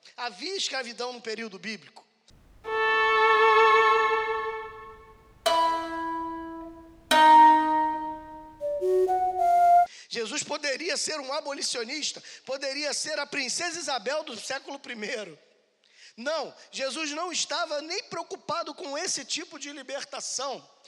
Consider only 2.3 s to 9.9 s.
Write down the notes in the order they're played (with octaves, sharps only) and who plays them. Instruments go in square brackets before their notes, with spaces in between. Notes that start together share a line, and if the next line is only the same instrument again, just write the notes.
[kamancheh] A4 C#6
[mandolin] E4
D#4
[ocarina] D5
F#4
F#5
F5